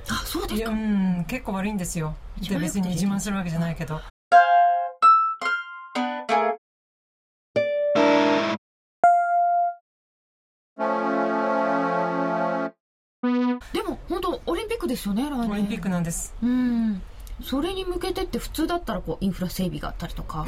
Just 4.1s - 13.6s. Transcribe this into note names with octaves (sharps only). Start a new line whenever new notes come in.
C5 F5 G#5
E6
C6 F6
B3 D4 B4
A3 A#3 G#4
D5
G#2 D4 E4 A#4
F5
F3 A3 C#4
B3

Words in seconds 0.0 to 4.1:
そうですか。うん結構悪いんですよ。で別に自慢するわけじゃないけど。